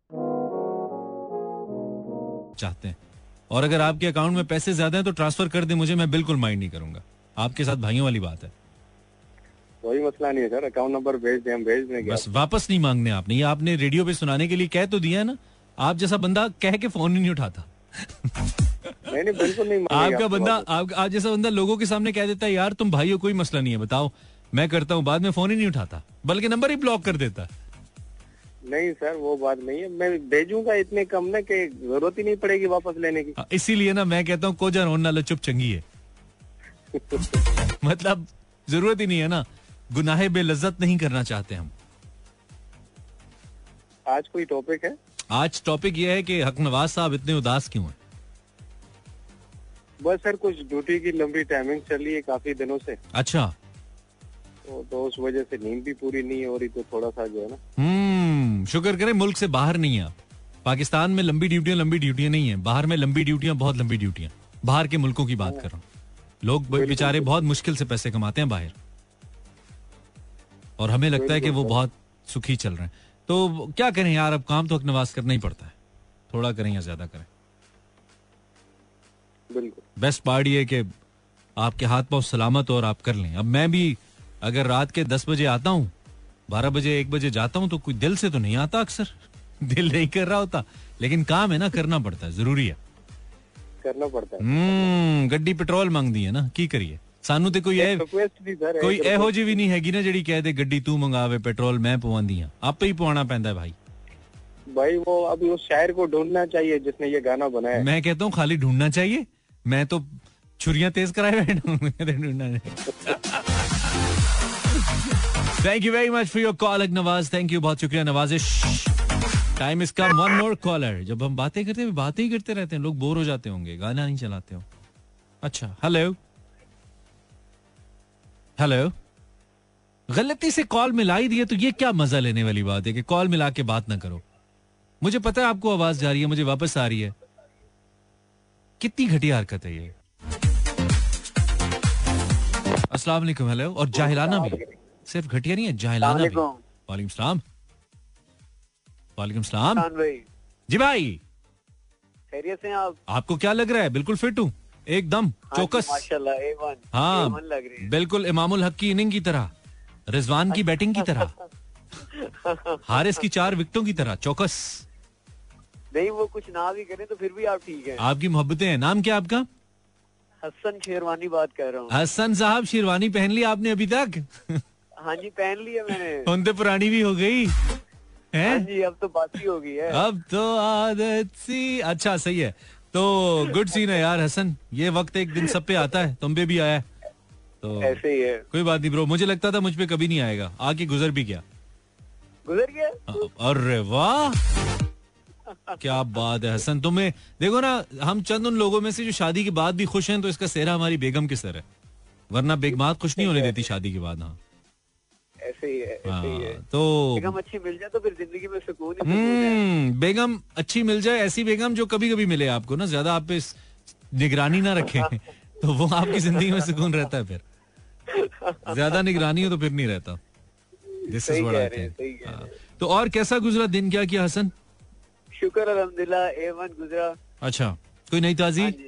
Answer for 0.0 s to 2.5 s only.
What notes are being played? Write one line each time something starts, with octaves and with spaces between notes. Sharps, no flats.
D#3 G#3 B3 F4
F3 G#3 C#4 F#4 A#4
A#2 F#3 C#4 G#4
F3 A#3 F4 G#4
C#2 B2 G#3 D#4
C#2 B2 A#3 D#4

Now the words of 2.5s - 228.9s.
चाहते हैं। और अगर आपके अकाउंट में पैसे ज़्यादा हैं तो ट्रांसफ़र कर दें मुझे मैं बिल्कुल माइंड नहीं करूँगा। आपके साथ भाइयों वाली बात है। कोई मसला नहीं है सर अकाउंट नंबर भेज दें हम भेज देंगे बस वापस नहीं मांगने आपने। ये आपने रेडियो पे सुनाने के लिए कह तो दिया है ना? आप जैसा बंदा कह के फ़ोन ही नहीं उठाता। नहीं नहीं बिल्कुल नहीं आपका बंदा आप, आप जैसा बंदा लोगों के सामने कह देता है यार तुम भाई हो कोई मसला नहीं है बताओ। मैं करता हूँ बाद में फ़ोन ही नहीं उठाता बल्कि नंबर ही ब्लॉक कर देता। नहीं सर वो बात नहीं है। मैं भेजूँगा इतने कम ना कि ज़रूरत ही नहीं पड़ेगी वापस लेने की। इसीलिए ना मैं कहता हूँ कोजा रोन नालो चुप चंगी है। मतलब ज़रूरत ही नहीं है ना। गुनाहे बेलज्जत नहीं करना चाहते हम। आज कोई टॉपिक है? आज टॉपिक ये है कि हक नवाज़ साहब इतने उदास क्यों हैं? बस सर कुछ ड्यूटी की लंबी टाइमिंग चल रही है काफ़ी दिनों से। अच्छा। तो, तो उस वजह से नींद भी पूरी नहीं हो रही तो थोड़ा सा जो है ना। हम्म शुक्र करें मुल्क से बाहर नहीं है आप। पाकिस्तान में लंबी ड्यूटियाँ लंबी ड्यूटियाँ नहीं है। बाहर में लंबी ड्यूटियाँ बहुत लंबी ड्यूटियाँ बाहर के मुल्कों की बात कर रहा हूँ। लोग बेचारे बहुत मुश्किल से पैसे कमाते हैं बाहर। और हमें लगता है कि वो बहुत सुखी चल रहे हैं। तो क्या करें यार अब काम तो हक नवाज़ करना ही पड़ता है। थोड़ा करें या ज़्यादा करें। बिल्कुल। बेस्ट पार्ट ये कि आपके हाथ पाँव सलामत और आप कर लें। अब मैं भी अगर रात के दस बजे आता हूँ बारह बजे एक बजे जाता हूँ तो कोई दिल से तो नहीं आता अक्सर। दिल नहीं कर रहा होता। लेकिन काम है ना करना पड़ता है ज़रूरी है। करना पड़ता है। हम्म गड्डी पेट्रोल मांग दी है ना की करिए? सानू ते कोई ए रिक्वेस्ट भी सर ਕੋਈ ਇਹੋ ਜਿਹੀ ਵੀ ਨਹੀਂ ਹੈਗੀ ਨਾ ਜਿਹੜੀ ਕਹਿ ਦੇ ਗੱਡੀ ਤੂੰ ਮੰਗਾਵੇ ਪੈਟਰੋਲ ਮੈਂ ਪਵਾਉਂਦੀ ਆ ਆਪੇ ਹੀ ਪਵਾਉਣਾ ਪੈਂਦਾ भाई भाई वो अभी उस शायर को ढूंढना चाहिए जिसने ये गाना बनाया है। मैं कहता हूँ खाली ढूंढना चाहिए मैं तो छुरियां तेज कराए बैठा हूँ ढूंढना thank you very much for your call Nawaz thank you बहुत शुक्रिया नवाजिश टाइम इसका वन मोर कॉलर जब हम बातें करते हैं बातें ही करते रहते हैं लोग बोर हो जाते होंगे गाना नहीं चलाते हो अच्छा हेलो हेलो गलती से कॉल मिला ही दिए तो ये क्या मज़ा लेने वाली बात है कि कॉल मिला के बात ना करो। मुझे पता है आपको आवाज़ जा रही है मुझे वापस आ रही है। कितनी घटिया हरकत है ये। अस्सलाम वालेकुम हेलो और जाहिलाना भी। सिर्फ़ घटिया नहीं है जाहिलाना भी। वालेकुम। सलाम। वालेकुम सलाम। जी भाई। खैरियत से हैं आप? आपको क्या लग रहा है? बिल्कुल फिट हूँ। एकदम हाँ चौकस। हाँ A1 लग रही है। बिल्कुल इमामुल हक की इनिंग की तरह रिजवान की बैटिंग की तरह हारिस की चार विकेटों की तरह चौकस। नहीं वो कुछ ना भी करें तो फिर भी आप ठीक है। आपकी मोहब्बतें हैं। नाम क्या आपका? हसन शेरवानी बात कर रहा हूँ। हसन साहब शेरवानी पहन ली आपने अभी तक? हाँ जी पहन लिया मैंने। उन तो पुरानी भी हो गई। हाँ? जी अब तो बात ही हो गई है। अब तो आदत सी। अच्छा सही है। तो गुड सीन है यार हसन। ये वक्त एक दिन सब पे आता है तुम पे भी आया है। तो ऐसे ही है। कोई बात नहीं ब्रो मुझे लगता था मुझ पे कभी नहीं आएगा। आके गुजर भी गया। गुजर गया? अरे वाह! क्या बात है हसन तुम्हें देखो ना हम चंद उन लोगों में से जो शादी के बाद भी खुश हैं तो इसका सेहरा हमारी बेगम के सर है। वरना बेगमात खुश नहीं होने देती शादी के बाद हाँ। ऐसे ही है ऐसे ही है हाँ, तो बेगम अच्छी मिल जाए तो फिर ज़िंदगी में सुकून ही है। हम्म बेगम अच्छी मिल जाए ऐसी बेगम जो कभी कभी मिले आपको ना ज़्यादा आप इस निगरानी ना रखे तो वो आपकी ज़िंदगी में सुकून रहता है फिर। ज़्यादा निगरानी हो तो फिर नहीं रहता। This is what I think हैं। तो और कैसा गुजरा दिन क्या किया हसन? शुक्र अल्हम्दुलिल्लाह ए वन गुजरा। अच्छा कोई नई ताजी?